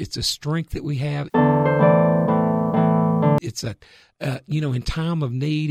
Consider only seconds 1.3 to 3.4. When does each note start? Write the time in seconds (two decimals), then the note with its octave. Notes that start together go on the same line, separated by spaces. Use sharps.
1.34 E2 D3 A4
1.65 C5
1.79 A2 E3 D5
2.28 A2 E3
2.74 A2 E3
3.22 D3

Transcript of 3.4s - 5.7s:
It's a uh, you know in time of need.